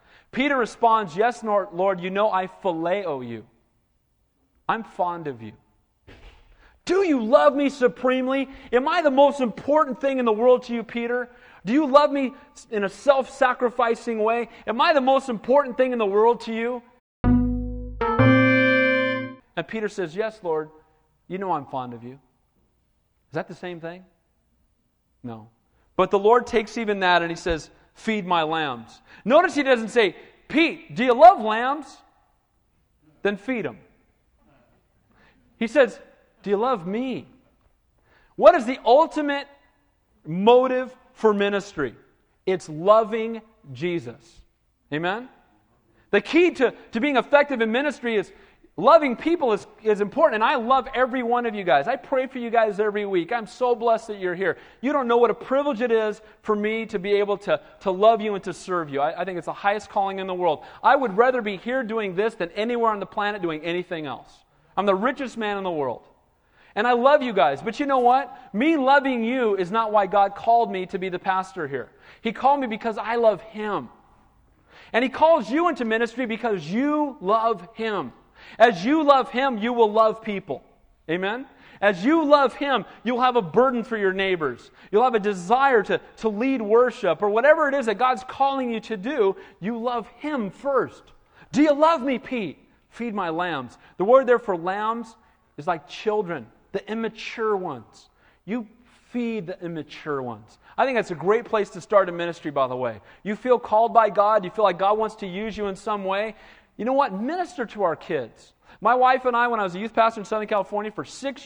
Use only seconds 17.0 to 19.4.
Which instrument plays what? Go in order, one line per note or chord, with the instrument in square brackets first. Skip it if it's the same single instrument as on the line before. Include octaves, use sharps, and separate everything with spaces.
[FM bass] G#1 [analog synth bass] B3
[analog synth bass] A#3 [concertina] A4
[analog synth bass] A#2 [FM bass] C4 [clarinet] C5 [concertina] D5 C6 D6